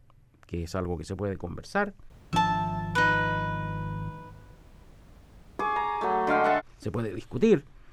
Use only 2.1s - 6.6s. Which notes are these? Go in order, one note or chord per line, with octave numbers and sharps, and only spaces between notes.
G#1 F3 D4 E5 A5
D#4 B4
G#4 C#6 D6
A#5
F#3 A3
D3 G#3 F5 G5
A4 E5 F#5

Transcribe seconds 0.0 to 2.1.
que es algo que se puede conversar,